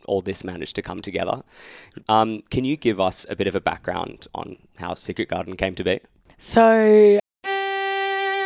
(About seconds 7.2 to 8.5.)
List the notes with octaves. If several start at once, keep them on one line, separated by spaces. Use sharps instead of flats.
G4